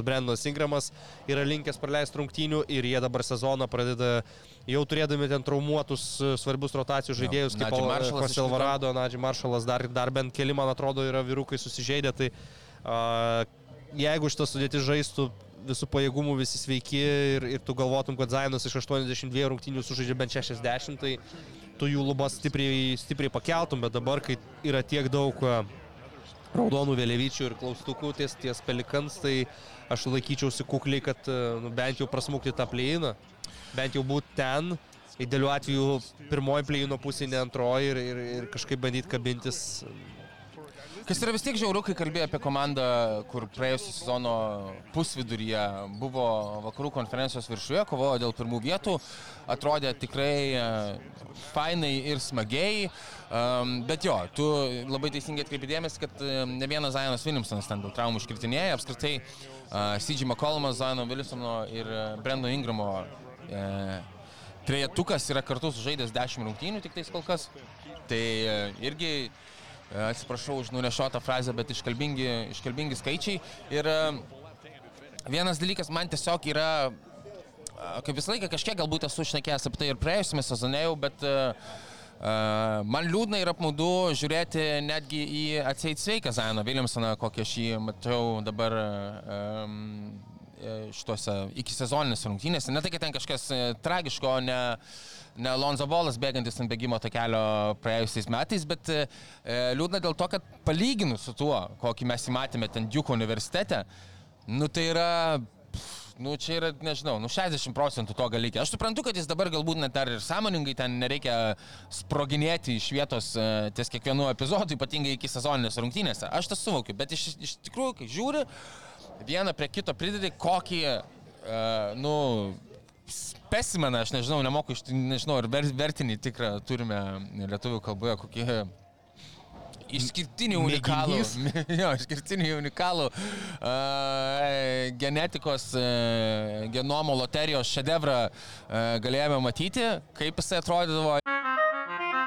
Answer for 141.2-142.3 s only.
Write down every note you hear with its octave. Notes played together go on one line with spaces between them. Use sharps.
C#4
C4
D#5
C#4
F3
F4
C4